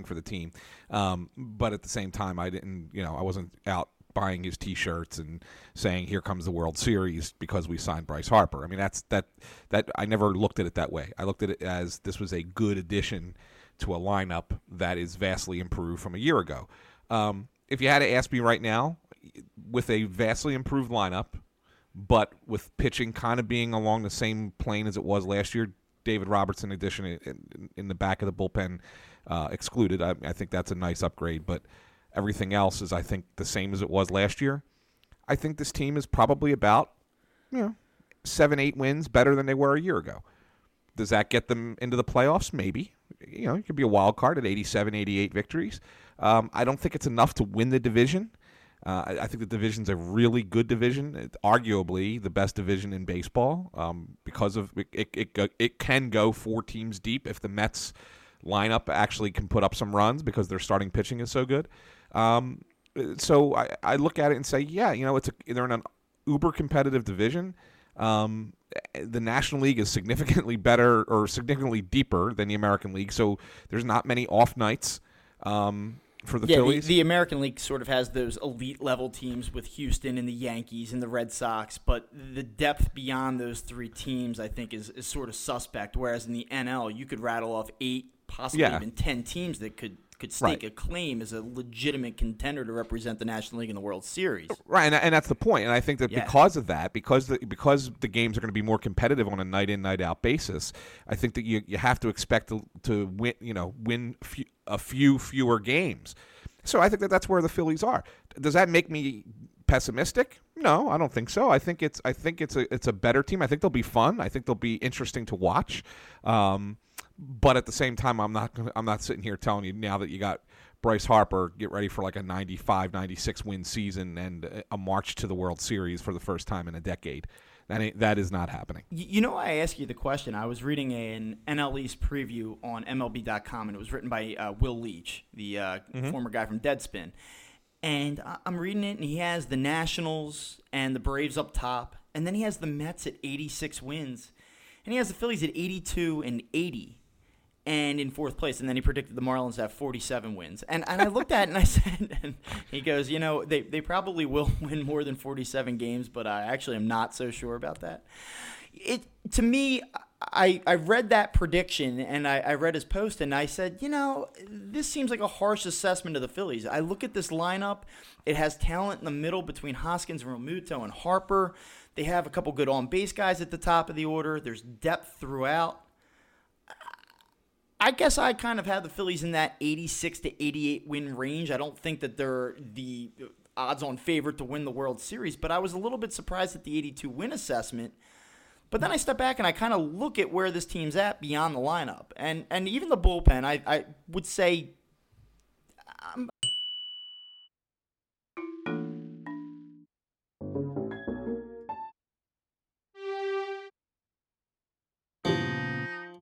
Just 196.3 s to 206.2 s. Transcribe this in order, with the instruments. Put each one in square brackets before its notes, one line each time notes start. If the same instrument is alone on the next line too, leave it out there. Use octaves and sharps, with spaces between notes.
[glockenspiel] F#7
[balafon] E4 F4
E3 A3 A#3 D4 F4 A4
D4
[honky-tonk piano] G1
C#3
A1
G#6
B1
A#3
A5
[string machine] G4
[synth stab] G2 E3 G3 [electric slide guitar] A#2 C#3 B3 [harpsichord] F3 [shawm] D#4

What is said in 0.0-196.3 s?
for the team, um, but at the same time, I didn't. You know, I wasn't out buying his T-shirts and saying "Here comes the World Series" because we signed Bryce Harper. I mean, that's that that I never looked at it that way. I looked at it as this was a good addition to a lineup that is vastly improved from a year ago. Um, if you had to ask me right now, with a vastly improved lineup, but with pitching kind of being along the same plane as it was last year, David Robertson addition in, in the back of the bullpen uh, excluded. I, I, think that's a nice upgrade, but Everything else is, I think, the same as it was last year. I think this team is probably about, you know, seven, eight wins better than they were a year ago. Does that get them into the playoffs? Maybe. You know, it could be a wild card at 87, 88 victories. Um, I don't think it's enough to win the division. Uh, I, think the division's a really good division. Arguably the best division in baseball um, because of it, it, it, it can go four teams deep if the Mets lineup actually can put up some runs because their starting pitching is so good. Um, so I, I, look at it and say, yeah, you know, it's a, they're in an uber competitive division. Um, the National League is significantly better or significantly deeper than the American League, so there's not many off nights. Um, for the yeah, Phillies. The, the, American League sort of has those elite level teams with Houston and the Yankees and the Red Sox, but the depth beyond those three teams, I think, is, is sort of suspect. Whereas in the NL, you could rattle off eight, possibly yeah. even ten teams that could could stake right. a claim as a legitimate contender to represent the National League in the World Series. Right, and, and that's the point. And I think that yeah. because of that, because the, because the games are going to be more competitive on a night in night out basis, I think that you you have to expect to, to win you know win a few fewer games. So I think that that's where the Phillies are. Does that make me pessimistic? No, I don't think so. I think it's I think it's a it's a better team. I think they'll be fun. I think they'll be interesting to watch. Um, but at the same time, I'm not I'm not sitting here telling you now that you got Bryce Harper, get ready for like a 95, 96 win season and a march to the World Series for the first time in a decade. That that is not happening. You know, I asked you the question. I was reading an NL East preview on MLB.com, and it was written by uh, Will Leitch, the uh, mm-hmm. former guy from Deadspin. And I'm reading it, and he has the Nationals and the Braves up top, and then he has the Mets at 86 wins, and he has the Phillies at 82 and 80 and in fourth place. And then he predicted the Marlins have 47 wins. And, and I looked at it and I said, and he goes, you know, they, they probably will win more than 47 games, but I actually am not so sure about that. It To me, I, I read that prediction and I, I read his post and I said, you know, this seems like a harsh assessment of the Phillies. I look at this lineup. It has talent in the middle between Hoskins, Realmuto, and Harper. They have a couple good on base guys at the top of the order. There's depth throughout. I guess I kind of have the Phillies in that 86 to 88 win range. I don't think that they're the odds on favorite to win the World Series, but I was a little bit surprised at the 82 win assessment. But then I step back and I kind of look at where this team's at beyond the lineup. And and even the bullpen, I, I would say I'm,